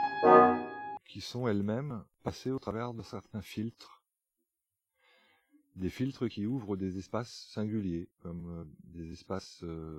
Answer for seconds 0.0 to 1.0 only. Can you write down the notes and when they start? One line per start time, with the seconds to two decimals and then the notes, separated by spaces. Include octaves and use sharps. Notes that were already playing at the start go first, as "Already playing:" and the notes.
Already playing: G#5
0.23 F#2 D#3 B3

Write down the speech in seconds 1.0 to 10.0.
qui sont elles-mêmes passées au travers de certains filtres. Des filtres qui ouvrent des espaces singuliers, comme des espaces